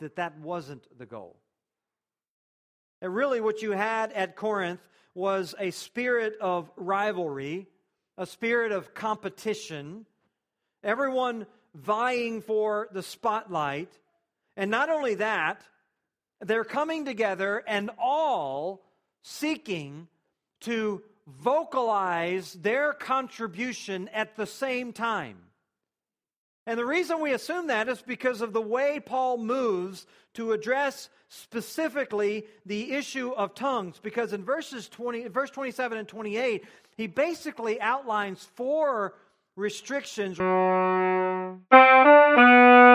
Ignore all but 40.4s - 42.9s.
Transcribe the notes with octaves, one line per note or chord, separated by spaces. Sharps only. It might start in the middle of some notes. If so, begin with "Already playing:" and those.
Already playing: F#3
C4
D4
B3